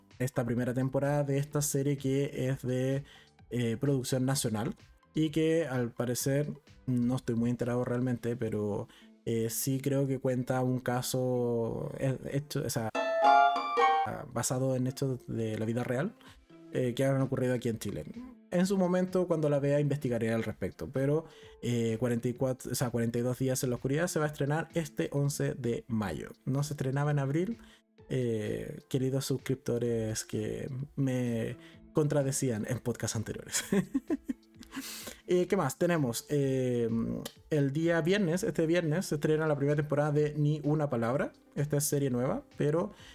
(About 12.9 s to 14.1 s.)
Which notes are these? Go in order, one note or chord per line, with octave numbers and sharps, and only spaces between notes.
E5 A5
G#4 F5 D6
D6
A#4 G5 C#6